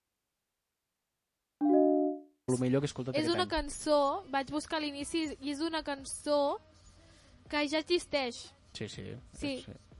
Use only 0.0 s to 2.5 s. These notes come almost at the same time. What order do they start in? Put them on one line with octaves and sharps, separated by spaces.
D4 F5 F#4 D#5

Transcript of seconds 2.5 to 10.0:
lo millor que he escoltat és aquest una any. cançó, vaig buscar a l'inici, i és una cançó que ja existeix. Sí, sí. Sí.